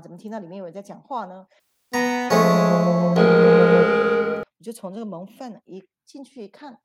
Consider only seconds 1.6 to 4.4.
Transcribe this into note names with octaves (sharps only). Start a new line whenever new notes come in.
B3 A#5
F3 G#3 A3 C#4
A1 G#3 A#4